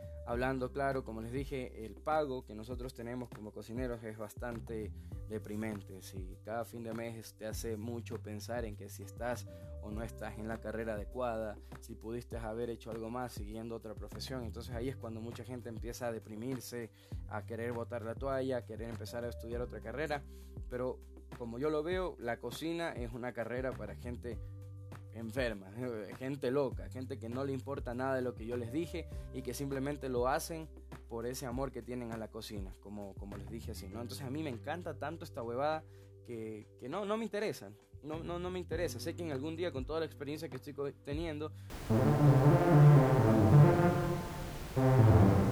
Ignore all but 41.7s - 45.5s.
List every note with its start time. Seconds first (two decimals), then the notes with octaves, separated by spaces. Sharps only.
41.90 A2
41.98 C3
42.05 D3
42.19 D3
42.28 C3
42.44 D3
42.51 F3
42.73 D3
42.96 C3
43.18 A2
43.37 A2
43.41 G2
43.52 D3
43.64 F3
43.75 F3
44.76 C3
44.98 A2
45.10 F2
45.21 G2